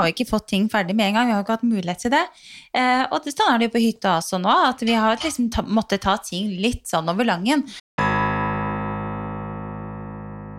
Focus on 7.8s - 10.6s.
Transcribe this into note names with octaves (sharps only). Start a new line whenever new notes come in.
G#1 B5 G#6